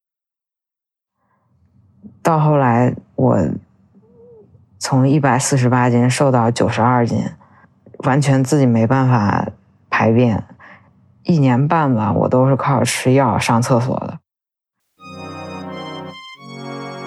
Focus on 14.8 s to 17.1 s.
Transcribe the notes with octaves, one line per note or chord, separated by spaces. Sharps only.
F#2 D#3 F#3 C4 D#6
C6
C6
C#3 F#3 A#3 C#6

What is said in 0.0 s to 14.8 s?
到后来，我从一百四十八斤瘦到九十二斤，完全自己没办法排便，一年半吧，我都是靠吃药上厕所的，